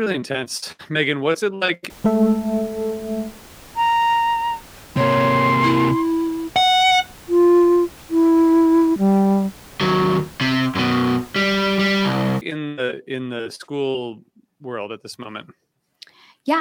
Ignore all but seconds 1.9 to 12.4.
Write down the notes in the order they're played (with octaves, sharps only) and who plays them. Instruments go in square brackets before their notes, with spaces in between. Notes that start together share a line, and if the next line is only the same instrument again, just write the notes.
[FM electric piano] G#3 A3 A4 E5
[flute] A#5
[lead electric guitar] C3 A#3 [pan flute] C#5 [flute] C6
[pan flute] E4
[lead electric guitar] F#5
[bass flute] F4
E4
G3
[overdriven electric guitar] D#2 F#3
C3
F#2 B2
G3
G3
C2